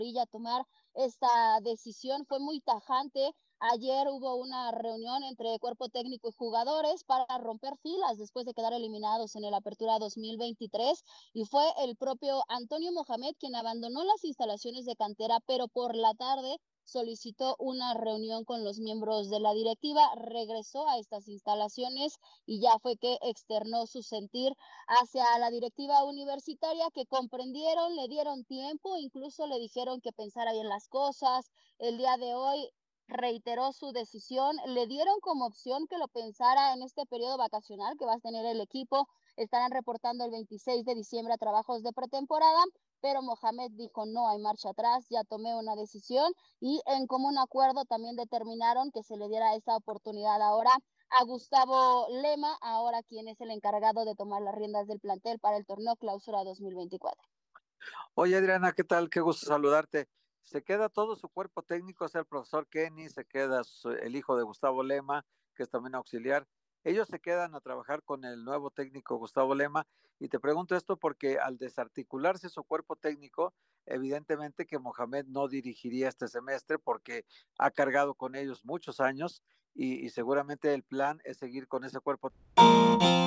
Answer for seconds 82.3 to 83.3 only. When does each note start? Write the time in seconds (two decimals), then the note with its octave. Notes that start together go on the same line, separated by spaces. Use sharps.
82.57 A#2 F3 G#3 F4 A#5
83.00 F3 C4 F4